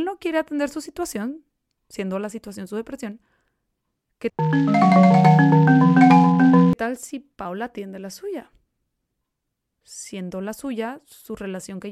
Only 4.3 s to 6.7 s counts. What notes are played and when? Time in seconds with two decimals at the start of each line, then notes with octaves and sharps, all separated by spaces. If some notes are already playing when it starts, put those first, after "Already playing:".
4.39 D#3
4.53 C#4
4.67 G#3
4.74 F5
4.81 F#3 F#5
4.92 F5
4.96 F#3
5.03 F5
5.10 D#3 F#5
5.24 D#3 F#5
5.39 C#4
5.52 D#3
5.67 C4
5.81 F3
5.96 C4 F#5
6.10 F3 G#5
6.24 F3
6.39 C4
6.54 F3